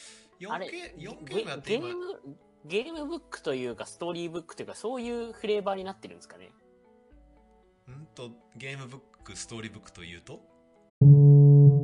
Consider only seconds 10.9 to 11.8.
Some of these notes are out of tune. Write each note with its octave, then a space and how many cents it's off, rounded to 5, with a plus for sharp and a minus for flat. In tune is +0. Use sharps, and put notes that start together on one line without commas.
D3 -45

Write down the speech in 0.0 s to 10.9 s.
4, ゲ4ゲゲームやって今ゲー、ム、ゲームブックというか、ストーリーブックというか、そういうフレーバーになってるんですかね。んと、ゲームブック、ストーリーブックというと？